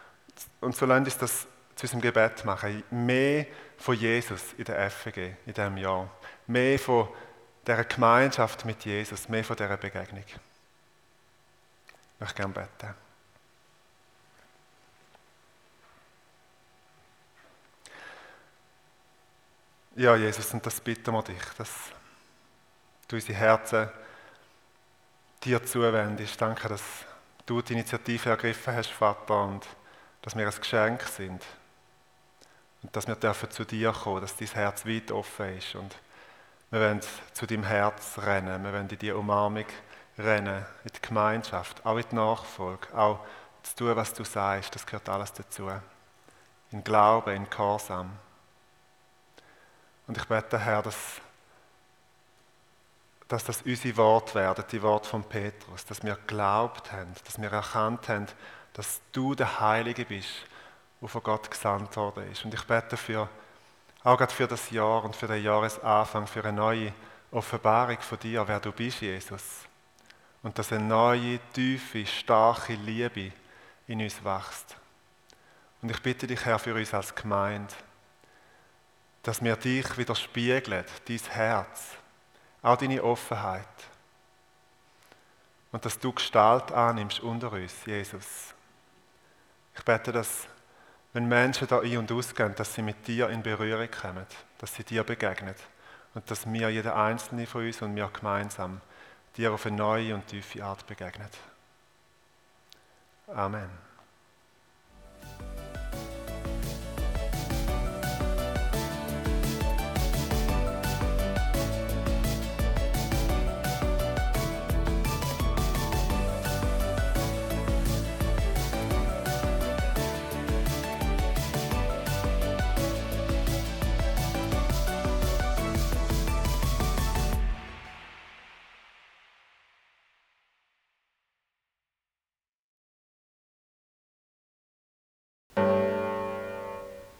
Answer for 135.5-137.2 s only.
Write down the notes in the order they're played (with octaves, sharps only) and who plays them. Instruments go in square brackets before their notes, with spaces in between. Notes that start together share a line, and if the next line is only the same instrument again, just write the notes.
[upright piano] G2 A3 G4 [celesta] C#5